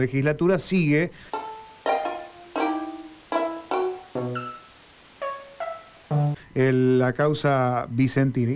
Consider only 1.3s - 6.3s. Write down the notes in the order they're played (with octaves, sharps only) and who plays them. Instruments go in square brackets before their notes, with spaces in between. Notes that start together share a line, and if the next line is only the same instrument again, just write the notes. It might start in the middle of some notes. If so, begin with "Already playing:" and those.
[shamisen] A4
D#5 F5 G5
F4
D#4 E4 G4
E4 E5
F#4 G5
[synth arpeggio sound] B2
E6
C#5
E5
D3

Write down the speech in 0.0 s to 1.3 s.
legislatura sigue